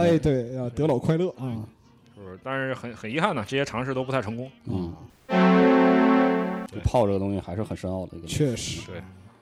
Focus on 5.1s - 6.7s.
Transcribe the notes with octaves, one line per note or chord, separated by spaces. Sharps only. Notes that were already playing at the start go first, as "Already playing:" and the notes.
F#3 A3 C4